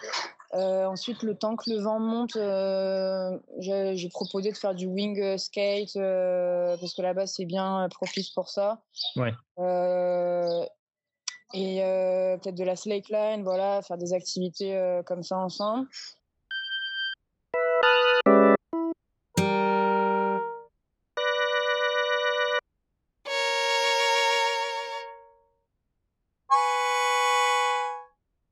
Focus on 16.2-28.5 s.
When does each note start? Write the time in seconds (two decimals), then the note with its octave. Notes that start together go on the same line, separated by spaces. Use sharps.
16.51 G6
17.54 B4 E5
17.83 B4 A5 D#6 F6 F#6
18.26 G#3 C#4 G4 B4 D5 E5
18.73 E4
19.37 G3 A#4
21.17 B4 D5 F#6 A#6
23.28 A#4 C#5
26.52 B4 G#5 C#6